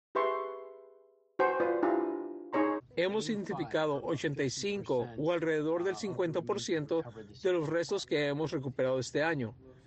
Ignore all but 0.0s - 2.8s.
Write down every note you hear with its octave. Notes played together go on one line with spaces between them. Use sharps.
G4 G#4 B4 E5 C6 C#6
F#4 B4 C5 G#5
F4 B4 D5 D#6
D4 E4 F4 G4 G#5 A#5
D#4 G#4 C#5 A#5 C6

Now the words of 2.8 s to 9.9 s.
Hemos identificado 85 o alrededor del 50% de los restos que hemos recuperado este año.